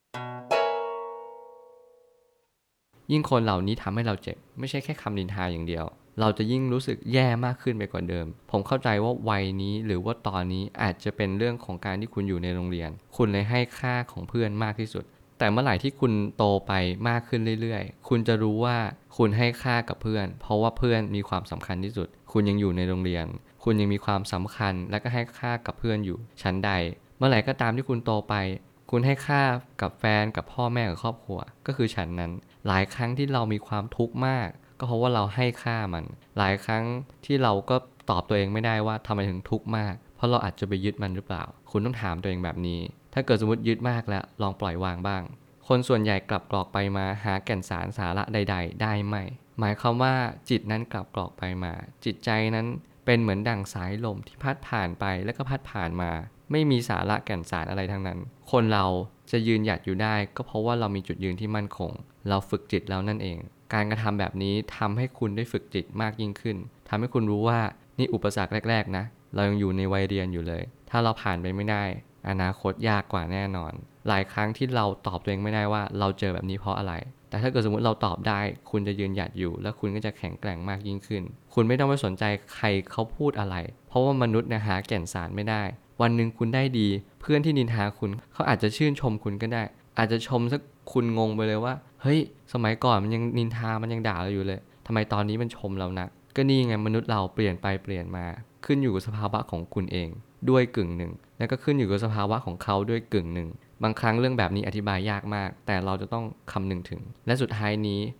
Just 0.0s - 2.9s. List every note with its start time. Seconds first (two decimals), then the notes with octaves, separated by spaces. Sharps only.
0.14 B2
0.51 A#4 B4 C#5 E5 G#5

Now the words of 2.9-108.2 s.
ยิ่งคนเหล่านี้ทำให้เราเจ็บ ไม่ใช่แค่คำนินทาอย่างเดียวเราจะยิ่งรู้สึกแย่มากขึ้นไปกว่าเดิม ผมเข้าใจว่าวัยนี้หรือว่าตอนนี้อาจจะเป็นเรื่องของการที่คุณอยู่ในโรงเรียน คุณเลยให้ค่าของเพื่อนมากที่สุดแต่เมื่อไหร่ที่คุณโตไปมากขึ้นเรื่อยๆ คุณจะรู้ว่าคุณให้ค่ากับเพื่อน เพราะว่าเพื่อนมีความสำคัญที่สุด คุณยังอยู่ในโรงเรียนคุณยังมีความสำคัญและก็ให้ค่ากับเพื่อนอยู่ชั้นใดเมื่อไหร่ก็ตามที่คุณโตไปคุณให้ค่ากับแฟนกับพ่อแม่กับครอบครัว ก็คือฉันนั้นหลายครั้งที่เรามีความทุกข์มาก ก็เพราะว่าเราให้ค่ามันหลายครั้งที่เราก็ตอบตัวเองไม่ได้ว่าทำไมถึงทุกข์มาก เพราะเราอาจจะไปยึดมันหรือเปล่า คุณต้องถามตัวเองแบบนี้ถ้าเกิดสมมติยึดมากแล้วลองปล่อยวางบ้างคนส่วนใหญ่กลับกรอกไปมาหาแก่นสารสาระใด ๆ ได้ไหมหมายความว่าจิตนั้นกลับกรอกไปมาจิตใจนั้นเป็นเหมือนดั่งสายลมที่พัดผ่านไปแล้วก็พัดผ่านมาไม่มีสาระแก่นสารอะไรทั้งนั้นคนเราจะยืนหยัดอยู่ได้ ก็เพราะว่าเรามีจุดยืนที่มั่นคงเราฝึกจิตแล้วนั่นเองการกระทำแบบนี้ทำให้คุณได้ฝึกจิตมากยิ่งขึ้นทำให้คุณรู้ว่านี่อุปสรรคแรก ๆ นะเรายังอยู่ในวัยเรียนอยู่เลย ถ้าเราผ่านไปไม่ได้อนาคตยากกว่าแน่นอนหลายครั้งที่เราตอบตัวเองไม่ได้ว่าเราเจอแบบนี้เพราะอะไรแต่ถ้าเกิดสมมติเราตอบได้คุณจะยืนหยัดอยู่ แล้วคุณก็จะแข็งแกร่งมากยิ่งขึ้นคุณไม่ต้องไปสนใจใครเขาพูดอะไรเพราะว่ามนุษย์นี่ยหาแก่นสารไม่ได้วันหนึ่งคุณได้ดีเพื่อนที่นินทาคุณเขาอาจจะชื่นชมคุณก็ได้อาจจะชมสักคุณงงไปเลยว่า เฮ้ยสมัยก่อนมันยังนินทามันยังด่าเราอยู่เลยทำไมตอนนี้มันชมเรานะก็นี่ไงมนุษย์เราเปลี่ยนไปเปลี่ยนมาขึ้นอยู่กับสภาวะของคุณเองด้วยกึ่งหนึ่ง แล้วก็ขึ้นอยู่กับสภาวะของเขาด้วยกึ่งหนึ่งบางครั้งเรื่องแบบนี้อธิบายยากมาก แต่เราจะต้องคำนึงถึง และสุดท้ายนี้